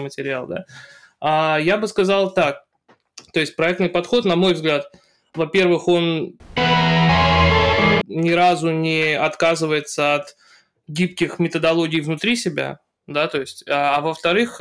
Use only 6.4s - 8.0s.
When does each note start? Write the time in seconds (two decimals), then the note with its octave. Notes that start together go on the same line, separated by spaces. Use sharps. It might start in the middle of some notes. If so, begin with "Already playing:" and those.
6.57 E3 B3 B4 F#5
6.77 A#5
7.09 E2 A#4 C#5 E5 G#5 C6
7.51 A4 C#5
7.78 E3 G#3 D5